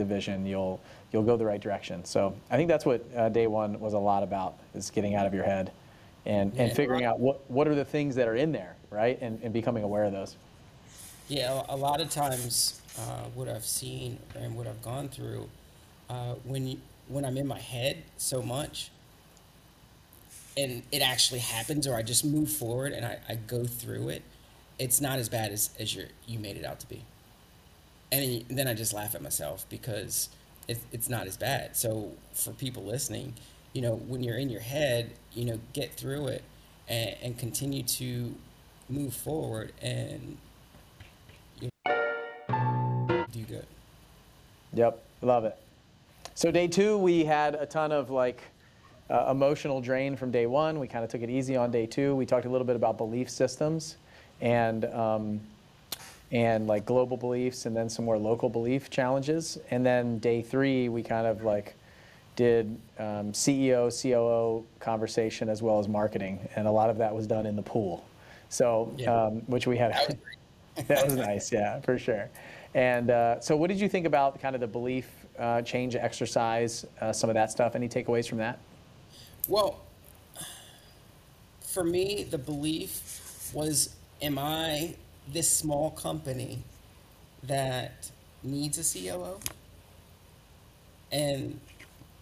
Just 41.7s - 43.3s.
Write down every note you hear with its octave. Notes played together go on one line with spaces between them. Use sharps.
A#4 D5 F#5
B1 A5
F#2 F#3 F4 B4 A#5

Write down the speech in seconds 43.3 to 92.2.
do good. Yep, love it. So day two, we had a ton of like uh, emotional drain from day one. We kind of took it easy on day two. We talked a little bit about belief systems and um, and like global beliefs, and then some more local belief challenges. And then day three, we kind of like did um, CEO, COO conversation as well as marketing, and a lot of that was done in the pool. So, yeah. um, which we had. That was, nice, yeah, for sure. And uh, so, what did you think about kind of the belief uh, change exercise, uh, some of that stuff? Any takeaways from that? Well, for me, the belief was am I this small company that needs a COO? And